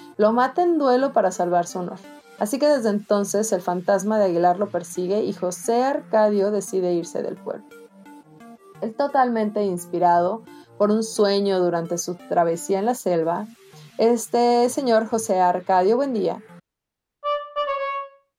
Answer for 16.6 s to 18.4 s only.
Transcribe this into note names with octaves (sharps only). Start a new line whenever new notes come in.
D5
D5
C#5
C#5